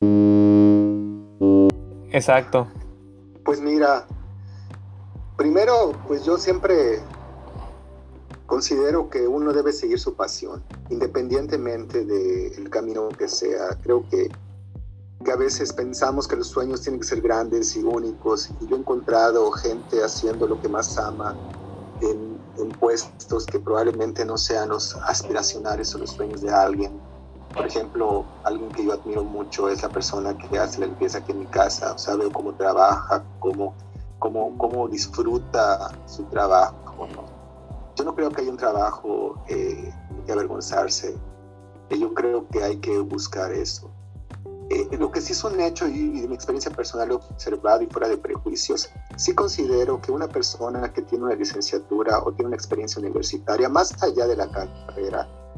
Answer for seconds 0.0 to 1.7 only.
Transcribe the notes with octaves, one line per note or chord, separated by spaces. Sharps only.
G#2
G2